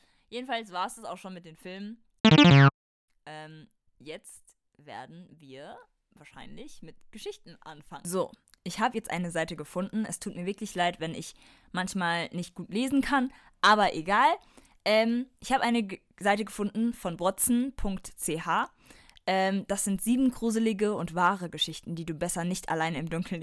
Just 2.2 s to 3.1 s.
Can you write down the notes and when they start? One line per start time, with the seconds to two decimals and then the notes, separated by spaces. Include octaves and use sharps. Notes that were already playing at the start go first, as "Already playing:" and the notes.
2.25 A3
2.31 D#3
2.38 D4
2.44 F3
2.51 C#3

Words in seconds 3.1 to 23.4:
Ähm, jetzt werden wir wahrscheinlich mit Geschichten anfangen. So, ich habe jetzt eine Seite gefunden. Es tut mir wirklich leid, wenn ich manchmal nicht gut lesen kann, aber egal. Ähm, ich habe eine G Seite gefunden von watson.ch. Ähm, das sind sieben gruselige und wahre Geschichten, die du besser nicht alleine im Dunkeln